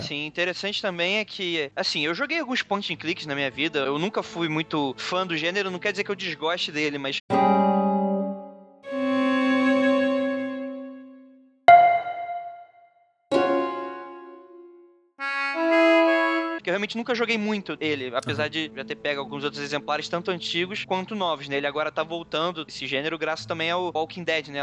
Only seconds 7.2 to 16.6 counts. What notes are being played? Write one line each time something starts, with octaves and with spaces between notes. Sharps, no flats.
G3 G#3 C#4 G4 G#4 D5
C4 C#5
F5
C#4 F4 F#4 C#5
C#4
E4 E5
G#4
C#5